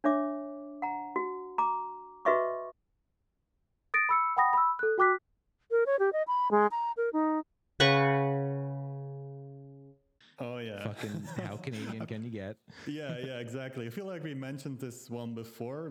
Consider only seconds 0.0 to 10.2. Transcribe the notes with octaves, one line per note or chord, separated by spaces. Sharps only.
D4 C#5 E5 D6
F#5 A#5
F#4
A#5 D6
F#4 B4 D#5 E5 C#6 D6
D#6 A6 A#6 D7
B5 E6 C#7
F#5 G5 B5 D#6 A#6
B5 E6
A4 F#6
F#4 G5 D6 F#6 B6
A#4
C#5
G4
D#5
B5
G#3
A#5
A#4
D#4
C#3 B4 F#5 C#6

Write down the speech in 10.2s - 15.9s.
Oh yeah, Fucking how Canadian can you get? yeah, yeah, exactly. I feel like we mentioned this one before.